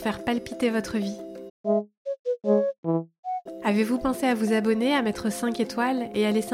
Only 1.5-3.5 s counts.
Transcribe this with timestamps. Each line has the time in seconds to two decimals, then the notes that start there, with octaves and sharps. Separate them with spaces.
1.65 G#3 E5
2.06 C#5
2.26 B4
2.45 G#3 C#5
2.85 E3
3.25 F#5